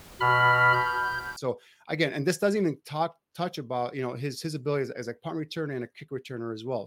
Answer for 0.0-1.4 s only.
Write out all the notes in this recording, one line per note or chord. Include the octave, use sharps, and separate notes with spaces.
B2 B5 F6
G6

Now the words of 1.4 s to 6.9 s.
So again, and this doesn't even talk touch about you know his his ability as, as a punt returner and a kick returner as well.